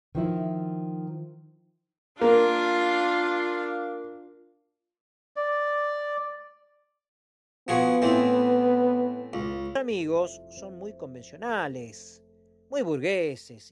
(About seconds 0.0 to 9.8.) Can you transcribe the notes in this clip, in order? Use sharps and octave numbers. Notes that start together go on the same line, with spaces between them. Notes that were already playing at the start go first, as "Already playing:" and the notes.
D#3 F3 E4
A#3 D4 F4 F5
D5
F3 B3 F#4 G#4
A2 E3 C4
C#2